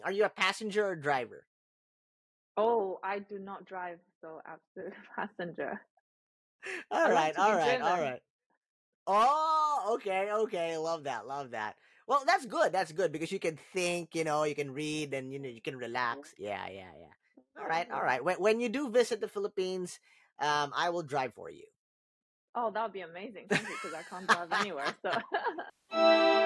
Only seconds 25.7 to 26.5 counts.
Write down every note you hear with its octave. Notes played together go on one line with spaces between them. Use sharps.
A3 E4 G4 E5 E6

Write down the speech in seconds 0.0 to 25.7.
Are you a passenger or driver? Oh, I do not drive, so absolute passenger. All I like right, to all right, all driven. right. Oh, okay, okay. Love that, love that. Well, that's good. That's good because you can think, you know, you can read and you know you can relax. Yeah, yeah, yeah. All right, all right. When when you do visit the Philippines, um, I will drive for you. Oh, that would be amazing. Thank you, because I can't drive anywhere. So